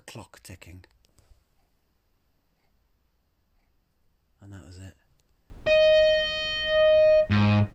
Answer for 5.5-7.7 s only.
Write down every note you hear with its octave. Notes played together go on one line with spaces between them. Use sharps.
D#5
G#2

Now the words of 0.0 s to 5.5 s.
clock ticking. And that was it.